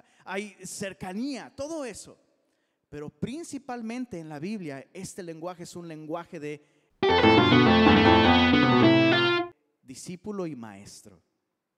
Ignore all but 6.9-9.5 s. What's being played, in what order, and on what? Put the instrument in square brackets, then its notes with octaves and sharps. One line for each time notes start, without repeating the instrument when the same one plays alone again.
[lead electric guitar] G4
[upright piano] F2 [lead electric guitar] A4
[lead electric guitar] B4
[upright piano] F2 A2 [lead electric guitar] A4
[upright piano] G2 B2 [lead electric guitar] F4
[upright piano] B2 D3 [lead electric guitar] B3
[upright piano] F2 [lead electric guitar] A3
[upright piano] E2 G2
[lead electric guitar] A3
[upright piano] F2 A2
[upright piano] F2 [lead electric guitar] B3
[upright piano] D3 [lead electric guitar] B3
[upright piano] C3
B2
[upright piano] A2 C3 [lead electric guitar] E4
[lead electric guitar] F4